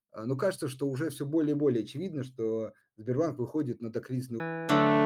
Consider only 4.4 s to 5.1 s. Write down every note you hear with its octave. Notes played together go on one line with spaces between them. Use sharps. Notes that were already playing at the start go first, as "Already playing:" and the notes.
Already playing: E3
D3 F#3 A3